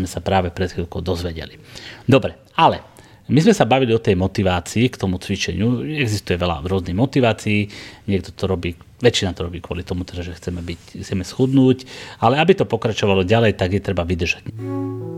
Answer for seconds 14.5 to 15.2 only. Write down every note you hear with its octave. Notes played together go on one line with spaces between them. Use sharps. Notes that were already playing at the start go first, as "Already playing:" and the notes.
Already playing: A2
C#4 F#4
E3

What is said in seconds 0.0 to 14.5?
sme sa práve pred chvíľkou dozvedeli. Dobre, ale my sme sa bavili o tej motivácii k tomu cvičeniu. Existuje veľa rôznych motivácií. Niekto to robí, väčšina to robí kvôli tomu, teda, že chceme, byť, chceme schudnúť. Ale aby to pokračovalo ďalej, tak je treba vydržať.